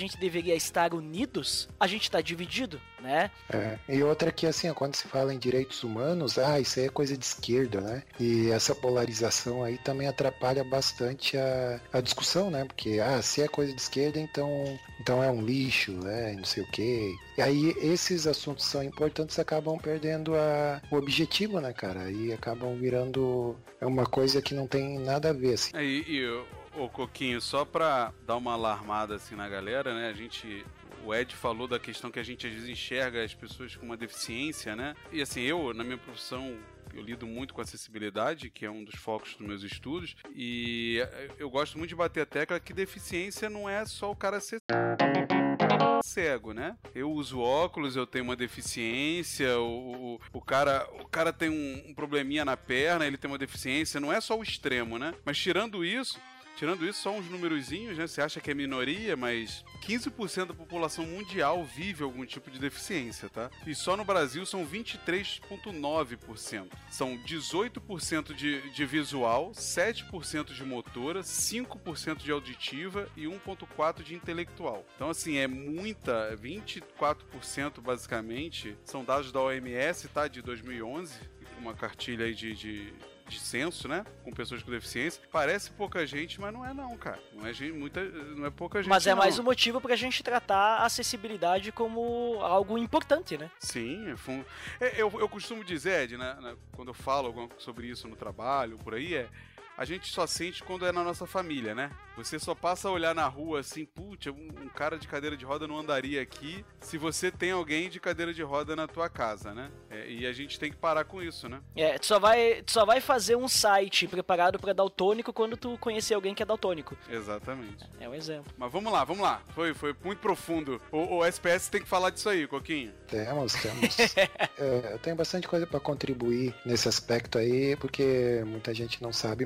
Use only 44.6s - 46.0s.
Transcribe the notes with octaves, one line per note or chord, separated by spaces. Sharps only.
A#1 A#2
D#2 C#3 F3 G#3
F#3
C#2 C#3 F#3
G#1 G#2 D#3 F3 G#3
G#3 B3
A#3 C#4